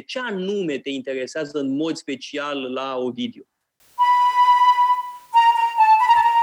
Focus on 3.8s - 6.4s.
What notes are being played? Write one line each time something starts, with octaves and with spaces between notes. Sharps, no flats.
B5
A#5
A#5
A5
B5
A#5
A5
A#5